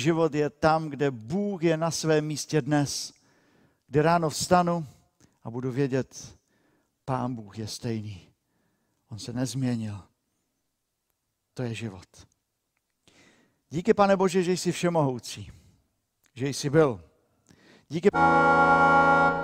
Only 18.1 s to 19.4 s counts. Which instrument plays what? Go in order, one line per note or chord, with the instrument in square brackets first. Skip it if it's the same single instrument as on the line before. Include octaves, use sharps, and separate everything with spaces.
[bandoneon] E2 E3 C#4 A#4 F#5